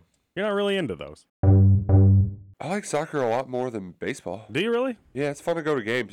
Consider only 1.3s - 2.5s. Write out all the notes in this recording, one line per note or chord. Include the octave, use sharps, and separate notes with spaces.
G2
G2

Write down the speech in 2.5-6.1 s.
I like soccer a lot more than baseball. Do you really? Yeah, it's fun to go to games.